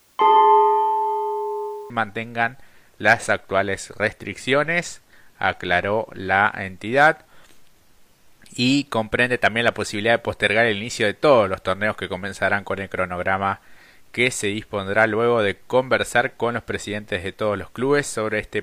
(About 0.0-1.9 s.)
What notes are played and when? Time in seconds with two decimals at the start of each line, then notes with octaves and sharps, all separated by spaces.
0.19 G#4 A5 C6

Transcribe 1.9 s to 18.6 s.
mantengan las actuales restricciones, aclaró la entidad y comprende también la posibilidad de postergar el inicio de todos los torneos que comenzarán con el cronograma que se dispondrá luego de conversar con los presidentes de todos los clubes sobre este